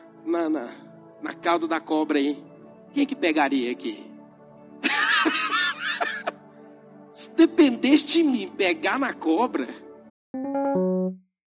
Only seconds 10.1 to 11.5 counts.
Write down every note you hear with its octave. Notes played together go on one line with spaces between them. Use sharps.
C4
C#4
C#4
C#4
F#3